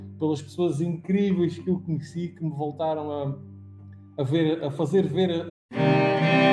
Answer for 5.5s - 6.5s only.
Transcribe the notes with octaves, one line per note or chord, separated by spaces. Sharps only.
C3 D#3 G3
E3 G3 C4